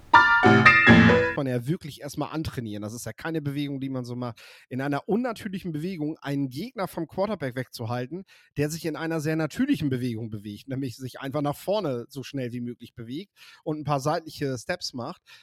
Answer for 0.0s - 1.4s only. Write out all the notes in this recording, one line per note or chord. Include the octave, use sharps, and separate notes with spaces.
A#5 B5 D6 F6 A6
A1 C3 F#5
D#6 A6 A#6 C7 D7 E7
A1 F2 A#2 G#6
B4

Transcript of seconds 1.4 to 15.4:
man ja wirklich erstmal antrainieren. Das ist ja keine Bewegung, die man so macht. In einer unnatürlichen Bewegung einen Gegner vom Quarterback wegzuhalten, der sich in einer sehr natürlichen Bewegung bewegt, nämlich sich einfach nach vorne so schnell wie möglich bewegt und ein paar seitliche Steps macht.